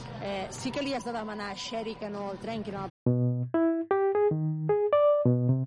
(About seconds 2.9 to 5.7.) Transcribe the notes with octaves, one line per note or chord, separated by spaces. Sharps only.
B2
E4
G4
G#4
D#3
G#4
D5
B2
C3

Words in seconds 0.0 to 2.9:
Eh, sí que li has de demanar a Sherry que no el trenquin en el